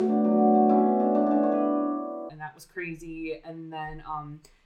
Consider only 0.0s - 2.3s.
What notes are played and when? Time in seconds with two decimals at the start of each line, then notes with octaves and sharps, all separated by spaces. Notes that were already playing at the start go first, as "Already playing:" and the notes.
Already playing: A2 A3 B3 F#4
0.08 D3 D4
0.24 F#3
0.39 D3
0.54 A3
0.69 B2 C#4 E4
0.85 A3
1.00 A3 D4
1.15 B2 D4
1.26 D3 C#4 D4
1.43 A3 C#5
1.52 B4